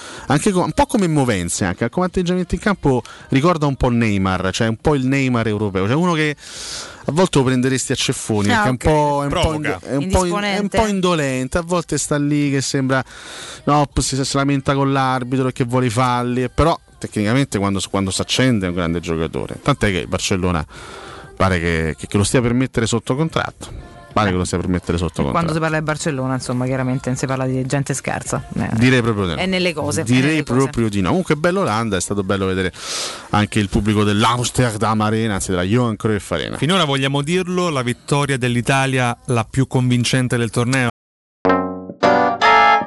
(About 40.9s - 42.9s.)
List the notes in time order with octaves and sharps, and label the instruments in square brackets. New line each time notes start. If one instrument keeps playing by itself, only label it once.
[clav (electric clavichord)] F#2 C4
[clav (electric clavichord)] G2 B2 F#3 [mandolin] A#3 F5 G5 [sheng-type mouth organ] B3 D4
[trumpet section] A3 C#4 G#5 [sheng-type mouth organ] A4 F5 [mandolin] D5 D#5 A#5